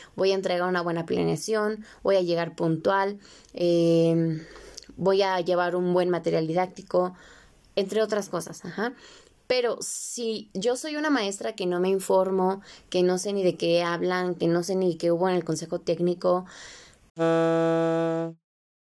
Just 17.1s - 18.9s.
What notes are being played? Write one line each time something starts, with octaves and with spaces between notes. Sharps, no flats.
E3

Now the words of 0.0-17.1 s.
Voy a entregar una buena planeación, voy a llegar puntual, eh, voy a llevar un buen material didáctico, entre otras cosas, ajá. Pero si yo soy una maestra que no me informo, que no sé ni de qué hablan, que no sé ni qué hubo en el consejo técnico,